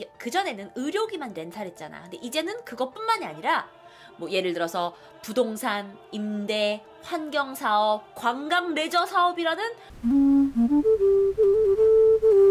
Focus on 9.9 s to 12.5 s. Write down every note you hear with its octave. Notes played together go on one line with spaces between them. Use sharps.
A#3
C#4
A#3
D4
A4
G4
A4
G4
A4
G4
A4
A4
G4